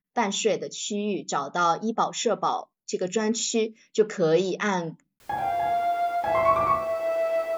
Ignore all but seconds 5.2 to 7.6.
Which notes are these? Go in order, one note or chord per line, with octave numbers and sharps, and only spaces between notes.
G#5
F5 G5
G#5
E5 G#5
C6
C#6
D6
E5 C#6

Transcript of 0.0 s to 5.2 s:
办税的区域找到医保社保这个专区，就可以按